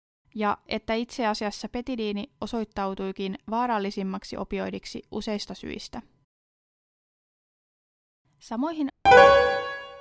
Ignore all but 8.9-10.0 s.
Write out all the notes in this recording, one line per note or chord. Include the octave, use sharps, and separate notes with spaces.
G5
B4
C#5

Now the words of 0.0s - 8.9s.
ja että itse asiassa petidiini osoittautuikin vaarallisimmaksi opioidiksi useista syistä. Samoihin